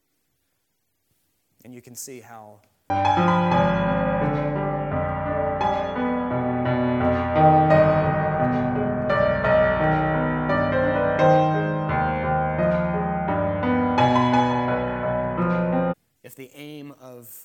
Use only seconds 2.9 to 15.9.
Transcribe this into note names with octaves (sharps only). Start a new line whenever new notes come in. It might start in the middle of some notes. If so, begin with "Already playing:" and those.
Already playing: G2 G5
G#5
F3
B5
G#1 G#5
C4
D3
G3
F2
D4
G3 G#5
B3
B2
B2
F2
D#3
G1 D#5
G1
B2
G#3
B1 D5
B1 D#5
D#3
B3
G2 D5
C5
D4
B4
D#3 C5
G#3
D#2
D#2
F3 D#5
G#3
G2
B3
B2 G#5
B5
B3 G#5
G#5
B1 B4
B1
F3
C4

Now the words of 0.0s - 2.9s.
And you can see how,